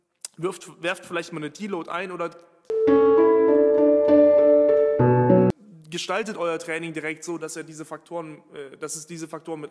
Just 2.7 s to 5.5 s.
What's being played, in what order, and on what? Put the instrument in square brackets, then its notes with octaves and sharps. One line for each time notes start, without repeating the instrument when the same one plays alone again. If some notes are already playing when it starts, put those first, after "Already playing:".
Already playing: [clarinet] A4
[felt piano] C#4
E4
D4
D4
D4
A4
A4
B2
[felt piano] F#3 [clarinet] C#5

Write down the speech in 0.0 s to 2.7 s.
wirft, werft vielleicht mal eine Deload ein oder